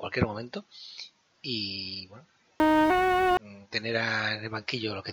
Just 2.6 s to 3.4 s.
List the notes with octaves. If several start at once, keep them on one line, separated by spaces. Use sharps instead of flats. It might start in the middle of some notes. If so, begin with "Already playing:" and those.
Already playing: D#4
F#4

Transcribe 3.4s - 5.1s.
tener en el banquillo lo que